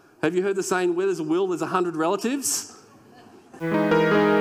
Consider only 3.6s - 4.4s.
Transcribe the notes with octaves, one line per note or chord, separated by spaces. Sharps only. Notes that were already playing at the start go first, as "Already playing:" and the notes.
Already playing: E3 B4
G#3 D#4
E3 A#4
G#3 D#4 G#4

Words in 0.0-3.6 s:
Have you heard the saying, where there's a will, there's a hundred relatives?